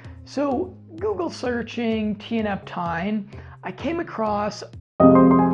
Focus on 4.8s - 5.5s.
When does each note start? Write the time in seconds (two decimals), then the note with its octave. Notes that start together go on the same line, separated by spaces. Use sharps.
5.00 F2 C3 G#3 D#5 D#6
5.15 C5 C6
5.31 C5 C6
5.39 G#5